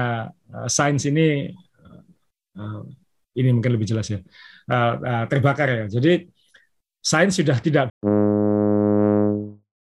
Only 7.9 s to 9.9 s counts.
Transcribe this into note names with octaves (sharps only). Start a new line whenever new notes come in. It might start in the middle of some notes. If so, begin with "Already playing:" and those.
G#2